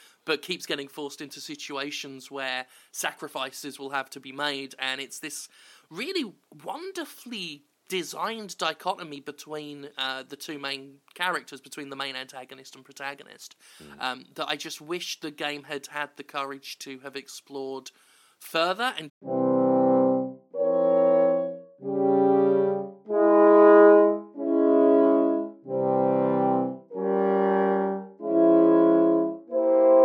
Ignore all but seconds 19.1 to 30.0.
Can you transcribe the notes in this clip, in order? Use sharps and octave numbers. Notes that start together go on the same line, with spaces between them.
C3 E3 G3 C4
F3 C4 E4 A#4 C#5
C#3 G3 C#4 G4
G#3 E4 G#4
G#3 C#4 E4
C3 E3 G3 C4
G3 C#4 F4 A#4
F3 G#3 C#4 E4
A#3 E4 G4 C5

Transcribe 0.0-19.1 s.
but keeps getting forced into situations where sacrifices will have to be made, and it's this really wonderfully designed dichotomy between uh, the two main characters, between the main antagonist and protagonist, um, that I just wish the game had had the courage to have explored further and